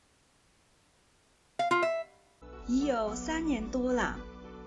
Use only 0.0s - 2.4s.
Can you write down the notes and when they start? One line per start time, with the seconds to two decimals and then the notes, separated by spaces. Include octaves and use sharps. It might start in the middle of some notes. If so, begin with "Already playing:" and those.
1.59 F5
1.71 F4
1.82 E5